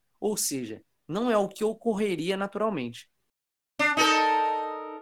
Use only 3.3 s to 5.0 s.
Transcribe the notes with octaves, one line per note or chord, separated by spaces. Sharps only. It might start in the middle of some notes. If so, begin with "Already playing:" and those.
D4
D#4 A4 A#4